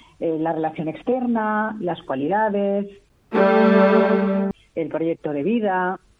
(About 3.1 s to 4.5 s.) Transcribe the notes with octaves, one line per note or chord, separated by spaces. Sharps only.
G3 A3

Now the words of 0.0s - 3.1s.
eh, la relación externa, las cualidades,